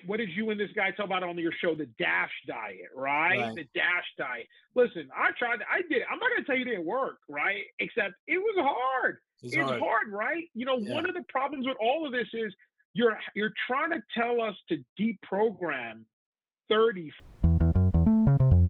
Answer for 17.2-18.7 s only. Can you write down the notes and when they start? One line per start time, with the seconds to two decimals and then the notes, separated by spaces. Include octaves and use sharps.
17.44 E2
17.60 E2
17.75 F#2
17.94 E2
18.06 A3
18.27 C#3
18.40 C3
18.51 F2